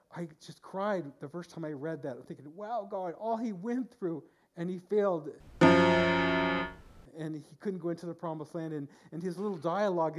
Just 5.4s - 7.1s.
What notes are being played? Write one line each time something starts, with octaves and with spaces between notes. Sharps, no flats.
F#2 F3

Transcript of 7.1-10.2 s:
and he couldn't go into the promised land. And, and his little dialogue,